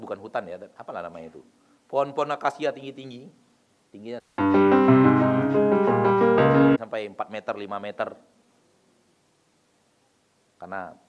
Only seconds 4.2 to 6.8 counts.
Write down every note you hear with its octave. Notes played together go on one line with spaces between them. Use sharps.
G2
G3
C4
C3
G#2
D#4
C#3
G#3
G3
A#2
G3
A#3
C#2
C#3